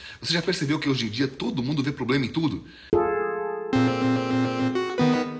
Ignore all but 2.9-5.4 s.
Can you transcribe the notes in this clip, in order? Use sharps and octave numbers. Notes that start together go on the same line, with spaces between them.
F4 G#4 A4
A#2 C4
F#4
D#3 B3 B4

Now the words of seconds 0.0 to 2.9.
Você já percebeu que hoje em dia todo mundo vê problema em tudo?